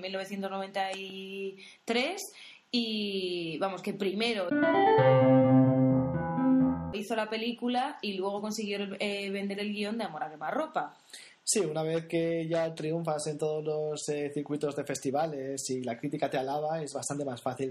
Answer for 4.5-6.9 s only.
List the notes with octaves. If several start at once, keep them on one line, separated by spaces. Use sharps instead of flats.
D4
E4
G4
A4
C3 C5
C3
C3
C3
E2
E3
C4
E2